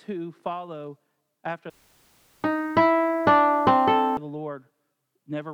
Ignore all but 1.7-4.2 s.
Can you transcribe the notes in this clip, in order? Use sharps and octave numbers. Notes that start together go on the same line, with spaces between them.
D#4
E4
D4
C4
A4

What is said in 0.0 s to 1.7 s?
who follow after